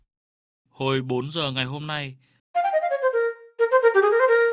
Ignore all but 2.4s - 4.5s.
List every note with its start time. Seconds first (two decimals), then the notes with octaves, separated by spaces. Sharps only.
2.55 F5
2.64 G5
2.73 D#5
2.82 F5
2.90 C#5
3.02 C5
3.13 A#4
3.59 A#4
3.71 C5
3.83 A#4
3.94 G4
4.02 G#4
4.11 A#4
4.20 C5
4.28 A#4